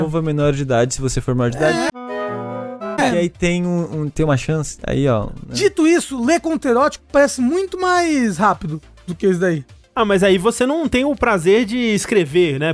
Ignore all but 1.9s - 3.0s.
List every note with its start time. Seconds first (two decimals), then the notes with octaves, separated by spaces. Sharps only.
1.95 B3
2.08 G#4 B4 D#5
2.29 A#2 G3
2.50 C5
2.81 G#3 G4 E5